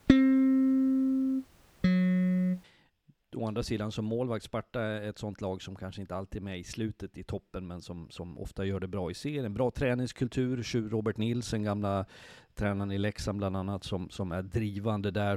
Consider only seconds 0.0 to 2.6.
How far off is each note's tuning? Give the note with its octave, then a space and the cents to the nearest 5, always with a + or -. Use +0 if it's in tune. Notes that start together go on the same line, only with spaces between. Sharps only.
C4 +20
F#3 -20